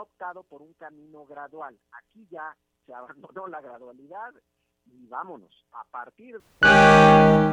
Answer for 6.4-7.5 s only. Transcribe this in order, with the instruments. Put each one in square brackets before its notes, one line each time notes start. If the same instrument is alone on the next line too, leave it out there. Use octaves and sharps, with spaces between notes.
[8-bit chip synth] A1 G#3 G5 [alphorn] D#3 [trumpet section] C#4 G4 [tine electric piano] F#6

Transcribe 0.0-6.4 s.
optado por un camino gradual. Aquí ya se abandonó la gradualidad y vámonos, a partir